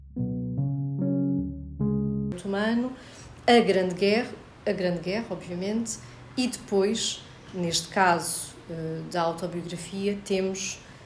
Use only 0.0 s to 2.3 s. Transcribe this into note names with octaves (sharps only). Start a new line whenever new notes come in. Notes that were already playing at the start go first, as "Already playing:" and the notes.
Already playing: C#2
B2 F#3 B3
C#3
F#3 C#4
D2
C#3 G#3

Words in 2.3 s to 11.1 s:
Otomano, a Grande Guerra, a Grande Guerra, obviamente, e depois, neste caso uh, da autobiografia, temos